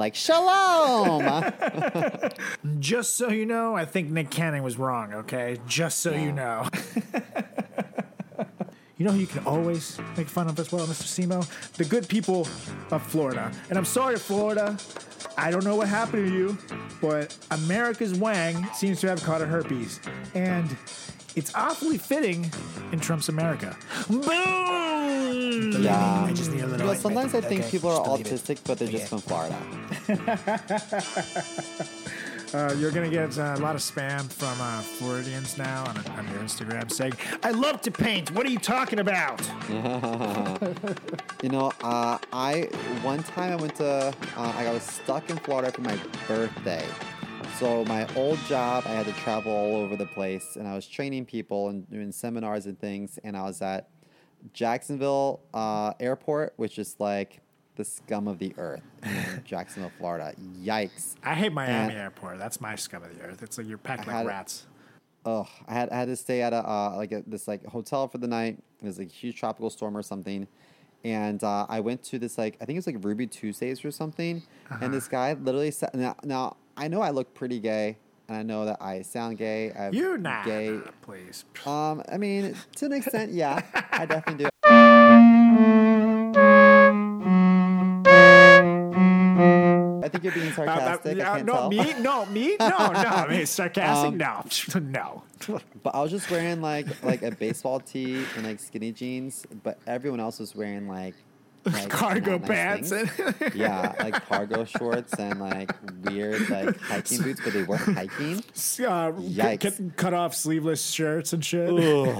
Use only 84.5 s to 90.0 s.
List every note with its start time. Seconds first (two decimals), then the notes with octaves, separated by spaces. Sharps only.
84.65 A#3 D5
85.07 A#3
85.51 A3
86.36 G#3 C#5
87.21 F#3
88.07 F3 C#5
88.92 F#3
89.36 F3